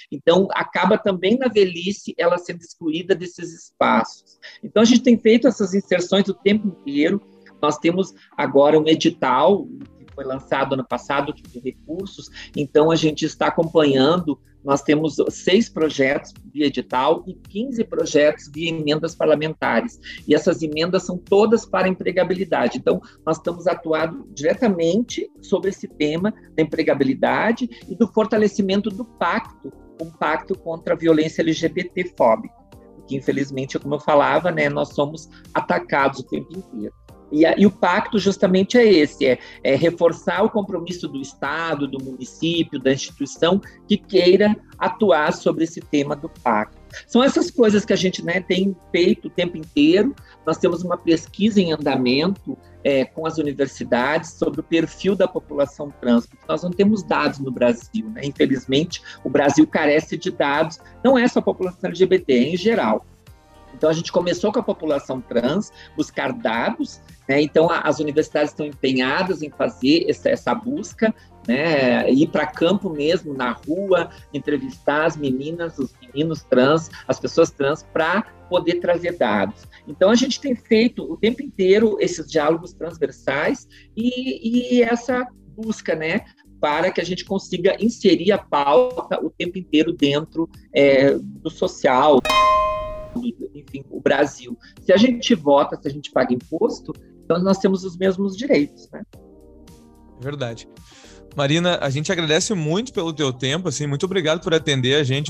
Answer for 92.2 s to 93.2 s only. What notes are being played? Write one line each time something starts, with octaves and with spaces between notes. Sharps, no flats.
D#5 C6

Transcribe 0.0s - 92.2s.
Então, acaba também na velhice ela sendo excluída desses espaços. Então, a gente tem feito essas inserções o tempo inteiro, nós temos agora um edital foi lançado ano passado de recursos, então a gente está acompanhando. Nós temos seis projetos via edital e 15 projetos via emendas parlamentares. E essas emendas são todas para empregabilidade. Então, nós estamos atuando diretamente sobre esse tema da empregabilidade e do fortalecimento do pacto, um pacto contra a violência LGBT fóbica. Porque, infelizmente, como eu falava, né, nós somos atacados o tempo inteiro. E, e, o pacto justamente é esse, é, é, reforçar o compromisso do Estado, do município, da instituição que queira atuar sobre esse tema do pacto. São essas coisas que a gente né, tem feito o tempo inteiro. Nós temos uma pesquisa em andamento é, com as universidades sobre o perfil da população trans, porque nós não temos dados no Brasil. Né? Infelizmente, o Brasil carece de dados, não é só a população LGBT, é em geral. Então a gente começou com a população trans, buscar dados, né? Então a, as universidades estão empenhadas em fazer essa, essa busca, né? Ir para campo mesmo, na rua, entrevistar as meninas, os meninos trans, as pessoas trans, para poder trazer dados. Então a gente tem feito o tempo inteiro esses diálogos transversais e, e essa busca, né, para que a gente consiga inserir a pauta o tempo inteiro dentro é, do social,